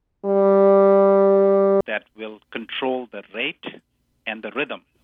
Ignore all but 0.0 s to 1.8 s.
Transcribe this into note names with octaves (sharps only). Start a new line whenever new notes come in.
G3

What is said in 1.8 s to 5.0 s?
that will control the rate and the rhythm,